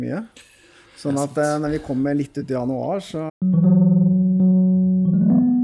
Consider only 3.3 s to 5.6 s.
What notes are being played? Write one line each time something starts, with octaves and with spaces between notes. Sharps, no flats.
F#3
E3
F#3
F#3
E3
G#3
A3
B3